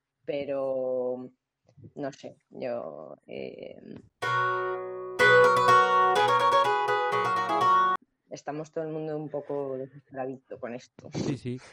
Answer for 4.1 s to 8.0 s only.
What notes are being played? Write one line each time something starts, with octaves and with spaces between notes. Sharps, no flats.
B2 F#3 F#4 A#4
B2 F#3 G#4 B4
A#4
B4
F#4 A#4
B2 G#3 G#4 B4
A#4 C#5
A#4 C#5
A#4 C#5
G#4 B4
G#4 B4
A#2 F#3 G#4 B4
F#4 A#4
F#4 A#4
E4 G#4
F#4 A#4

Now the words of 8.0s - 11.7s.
estamos todo el mundo un poco desesperadito con esto. Sí, sí,